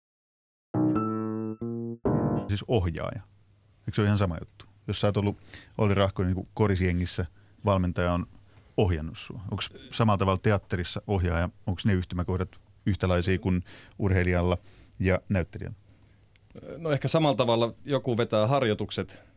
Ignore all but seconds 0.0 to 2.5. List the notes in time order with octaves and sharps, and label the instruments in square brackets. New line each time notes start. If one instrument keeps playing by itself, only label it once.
[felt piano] B1 D#3
[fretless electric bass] A2 [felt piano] E6
[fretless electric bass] A#2
[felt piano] G1 [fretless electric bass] C#2 A#2 D#3